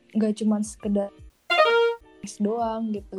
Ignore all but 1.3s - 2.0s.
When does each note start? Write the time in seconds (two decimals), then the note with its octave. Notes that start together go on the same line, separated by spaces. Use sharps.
1.51 F5
1.58 D#5
1.66 A#4